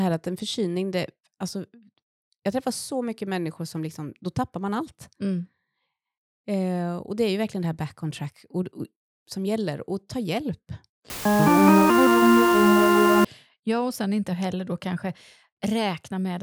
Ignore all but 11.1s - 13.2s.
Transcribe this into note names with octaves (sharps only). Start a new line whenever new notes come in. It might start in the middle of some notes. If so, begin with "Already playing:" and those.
G#3
D#3
F3 D4
G3
D#4
A#3 F4
C4
A#3
A#3
G#3